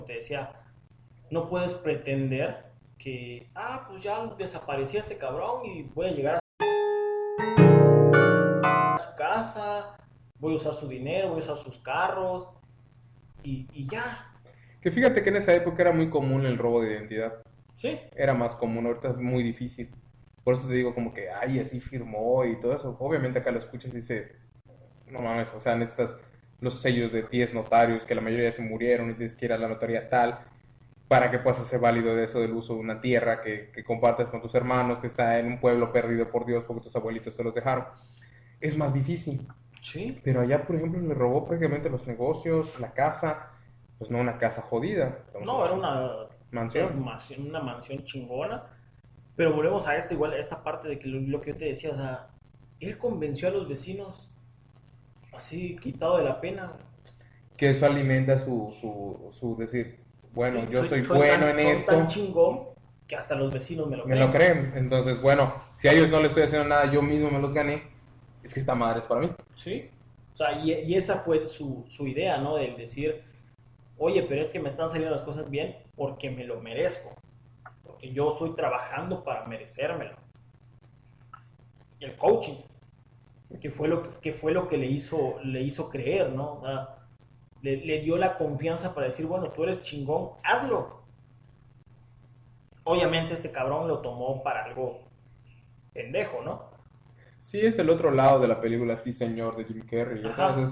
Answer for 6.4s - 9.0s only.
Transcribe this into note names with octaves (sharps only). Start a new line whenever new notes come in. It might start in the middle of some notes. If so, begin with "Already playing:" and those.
G#4 A5
A3 A#5 A#6
A#2 D3 F3 C4 D#4 G#4
C#5 D6 F6 F#6 A6
E5 F#5 A5 C6 D6 D#6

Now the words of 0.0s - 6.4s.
que te decía, no puedes pretender que, ah, pues ya desapareció este cabrón y voy a llegar a